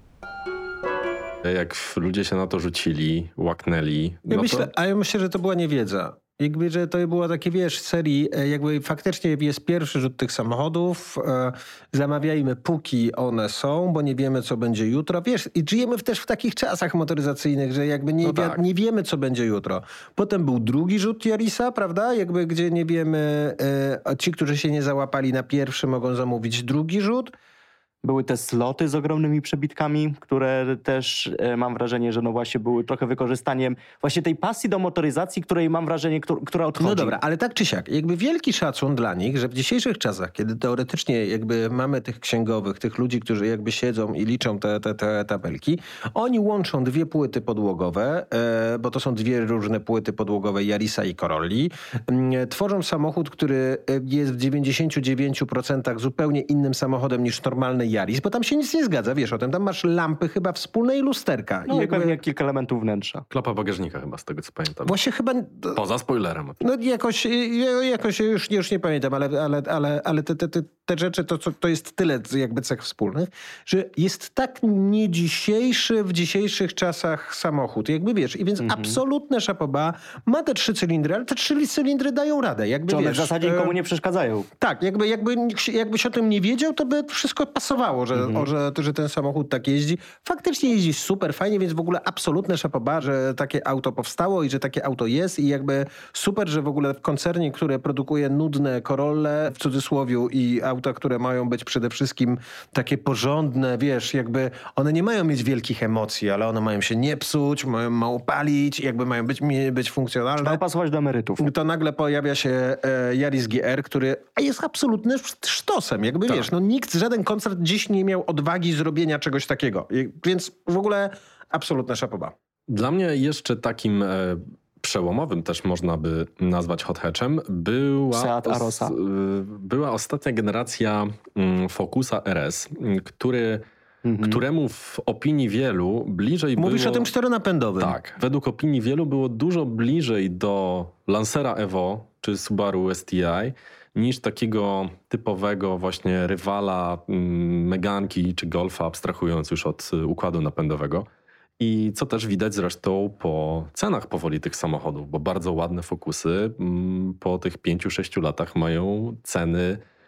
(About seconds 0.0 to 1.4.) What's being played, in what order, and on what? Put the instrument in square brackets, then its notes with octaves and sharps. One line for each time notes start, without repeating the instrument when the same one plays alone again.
[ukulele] G5 [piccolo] F6
[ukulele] F#4 G#4
[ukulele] D4 F#4 [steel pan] B4 C#5 [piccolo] E5
[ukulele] F4 E5 [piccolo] D7